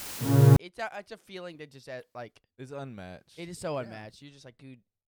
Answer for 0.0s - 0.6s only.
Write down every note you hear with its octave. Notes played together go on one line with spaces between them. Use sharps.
A#2 C#3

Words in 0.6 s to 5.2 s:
It's a it's a feeling that just at, like It's unmatched. it is so Yeah. unmatched. You're just like, dude,